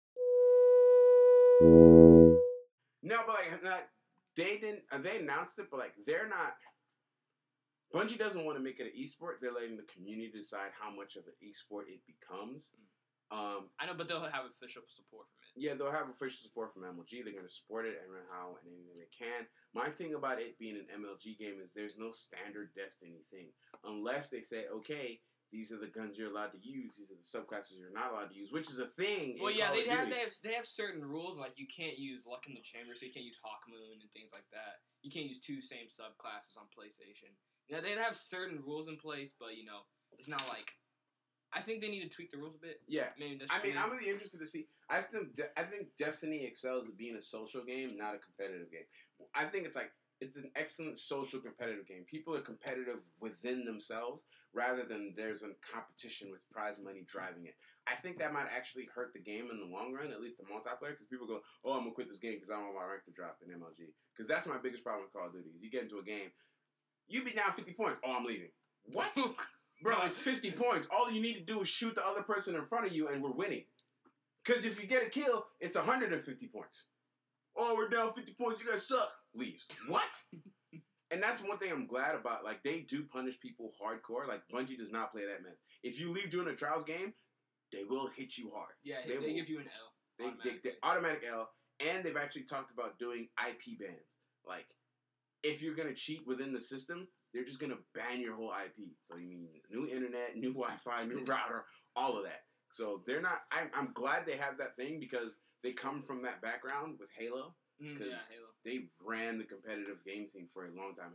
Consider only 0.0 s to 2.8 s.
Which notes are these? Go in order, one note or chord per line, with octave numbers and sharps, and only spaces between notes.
B4
E2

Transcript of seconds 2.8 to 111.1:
No, but like not, they didn't. uh, They announced it, but like they're not. Bungie doesn't want to make it an esport. They're letting the community decide how much of an esport it becomes. Um, I know, but they'll have official support from it. Yeah, they'll have official support from MLG. They're going to support it and how and anything they can. My thing about it being an MLG game is there's no standard Destiny thing unless they say, okay, these are the guns you're allowed to use. These are the subclasses you're not allowed to use, which is a thing. in Well, yeah, they have they have they have certain rules like you can't use Luck in the Chamber, so you can't use Hawkmoon and things like that. You can't use two same subclasses on PlayStation. You know, they have certain rules in place, but you know, it's not like. I think they need to tweak the rules a bit. Yeah. Maybe. I mean, me. I'm really interested to see. I think I think Destiny excels at being a social game, not a competitive game. I think it's like it's an excellent social competitive game. People are competitive within themselves rather than there's a competition with prize money driving it. I think that might actually hurt the game in the long run, at least the multiplayer, because people go, "Oh, I'm gonna quit this game because I don't want my rank to drop in MLG." Because that's my biggest problem with Call of Duty. Is you get into a game, you be down 50 points. Oh, I'm leaving. What? Bro, it's 50 points. All you need to do is shoot the other person in front of you and we're winning. Because if you get a kill, it's 150 points. Oh, we're down 50 points. You guys suck. Leaves. What? and that's one thing I'm glad about. Like, they do punish people hardcore. Like, Bungie does not play that mess. If you leave during a trials game, they will hit you hard. yeah, they they, will- give you an L. They, they, they automatic L, and they've actually talked about doing IP bans. Like, if you're gonna cheat within the system, they're just gonna ban your whole IP. So you mean new internet, new Wi-Fi, new router, all of that. So they're not. I'm, I'm glad they have that thing because they come from that background with Halo. Mm, 'cause- yeah, Halo. They ran the competitive game scene for a long time.